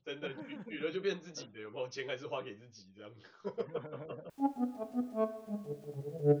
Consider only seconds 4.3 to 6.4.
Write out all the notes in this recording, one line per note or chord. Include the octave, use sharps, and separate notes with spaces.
C#4
B3
A3
B3
A3
G#3
D3
D3
C#3
D3
E3
D3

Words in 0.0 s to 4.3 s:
真的，取取了就变自己的，有没有？钱还是花给自己这样。